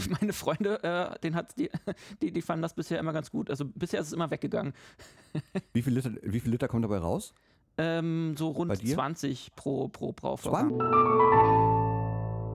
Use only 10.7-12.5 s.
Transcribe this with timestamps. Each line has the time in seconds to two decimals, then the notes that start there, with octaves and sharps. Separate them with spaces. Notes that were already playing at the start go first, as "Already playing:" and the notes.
Already playing: B2 A3
10.80 E6
10.85 A3
10.93 D6
11.06 A3 C#6
11.19 B5
11.32 A1 A5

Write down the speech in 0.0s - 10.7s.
meine Freunde, äh, den hat die, die, die fanden das bisher immer ganz gut. Also bisher ist es immer weggegangen. Wie viel Liter, wie viel Liter kommt dabei raus? Ähm, so rund dir? 20 pro, pro Brauvorgang.